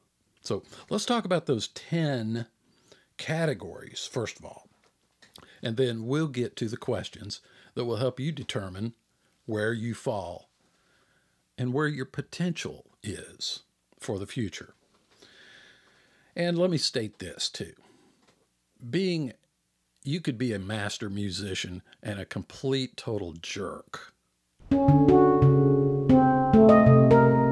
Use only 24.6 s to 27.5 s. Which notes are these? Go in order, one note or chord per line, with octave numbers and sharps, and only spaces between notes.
C#4
D3
F#4
C#3
C4
A3
D#5
C3
A#4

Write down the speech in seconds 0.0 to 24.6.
So let's talk about those 10 categories, first of all. And then we'll get to the questions that will help you determine where you fall and where your potential is for the future. And let me state this too. Being you could be a master musician and a complete total jerk.